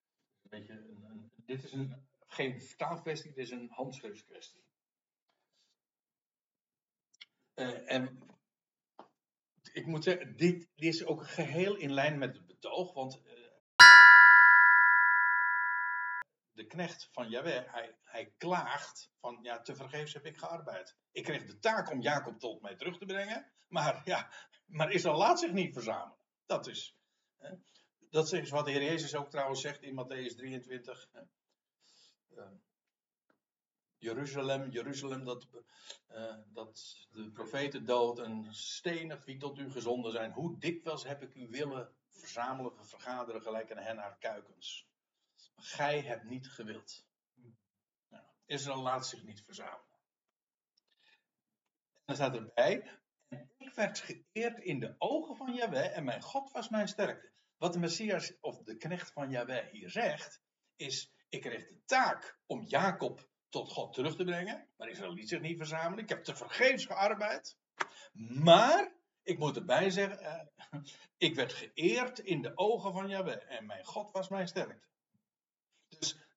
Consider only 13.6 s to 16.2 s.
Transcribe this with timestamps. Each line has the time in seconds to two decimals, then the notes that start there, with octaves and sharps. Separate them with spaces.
13.80 B5 F6 F#6 G#6 A6 B6